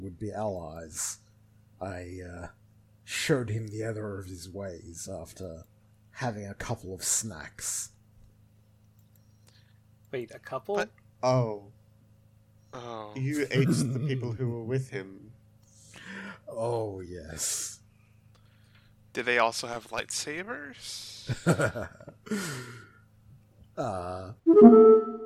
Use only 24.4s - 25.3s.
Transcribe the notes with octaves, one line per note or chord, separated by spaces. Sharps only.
E4
G#4
A#3
A4